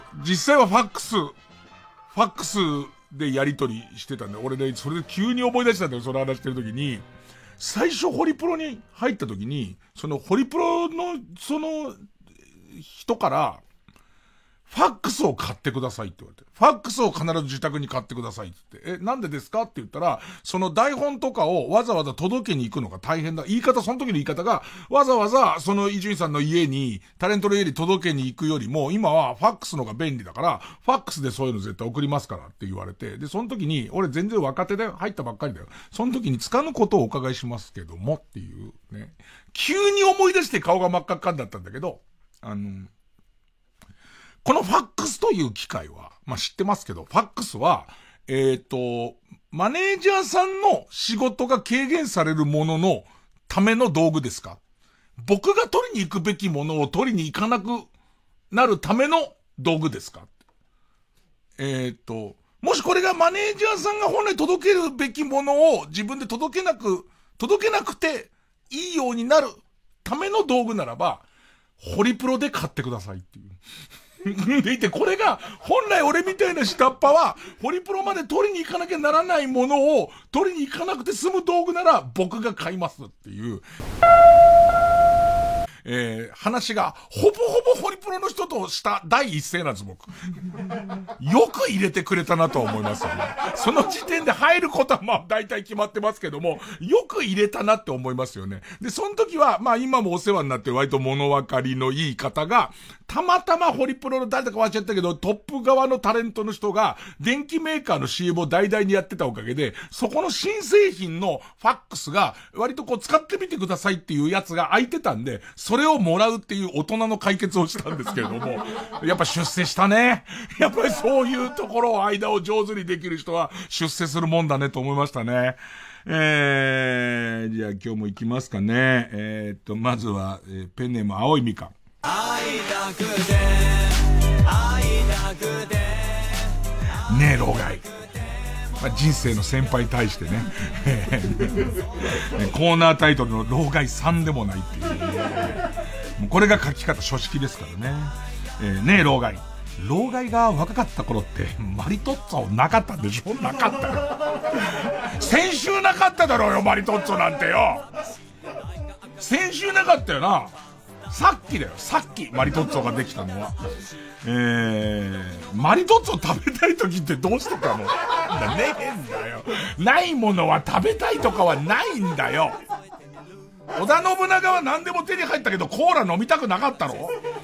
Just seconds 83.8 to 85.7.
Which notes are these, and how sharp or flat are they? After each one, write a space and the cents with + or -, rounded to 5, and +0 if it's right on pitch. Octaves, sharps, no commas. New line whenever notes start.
F5 -40
F5 -25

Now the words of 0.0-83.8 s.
実際はファックス、ファックスでやり取りしてたんで。俺ね、それで急に思い出したんだよ、その話してる時に。最初ホリプロに入った時に、そのホリプロの、その、人から、ファックスを買ってくださいって言われて。ファックスを必ず自宅に買ってくださいって言って。え、なんでですかって言ったら、その台本とかをわざわざ届けに行くのが大変だ。言い方、その時の言い方が、わざわざその伊集院さんの家に、タレントの家に届けに行くよりも、今はファックスのが便利だから、ファックスでそういうの絶対送りますからって言われて。で、その時に、俺全然若手で入ったばっかりだよ。その時に使うことをお伺いしますけどもっていうね。急に思い出して顔が真っ赤っかになったんだけど、あの、このファックスという機械は、まあ、知ってますけど、ファックスは、えっ、ー、と、マネージャーさんの仕事が軽減されるもののための道具ですか？僕が取りに行くべきものを取りに行かなくなるための道具ですか？えっ、ー、と、もしこれがマネージャーさんが本来届けるべきものを自分で届けなく、届けなくていいようになるための道具ならば、ホリプロで買ってくださいっていう。でいて、これが、本来俺みたいな下っ端は、ホリプロまで取りに行かなきゃならないものを、取りに行かなくて済む道具なら、僕が買いますっていう、